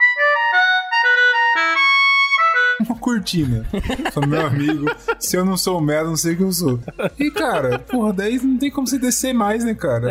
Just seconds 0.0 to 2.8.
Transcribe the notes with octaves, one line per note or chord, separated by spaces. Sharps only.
B5
D5
A#5
F#5
A#5
B4
B4
A#5
E4
C#6
E5
B4